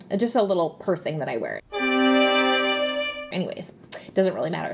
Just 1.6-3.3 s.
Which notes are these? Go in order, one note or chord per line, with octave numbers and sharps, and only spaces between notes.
C4 D#4 G4 D5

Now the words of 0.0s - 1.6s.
just a little purse thing that I wear.